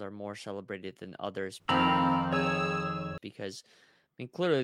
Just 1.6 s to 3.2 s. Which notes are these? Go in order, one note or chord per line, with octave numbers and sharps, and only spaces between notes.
F2 D#3 F3 C4 F5 A#5 B5 E6
G#4 C#5 E6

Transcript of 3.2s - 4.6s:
because mean, clearly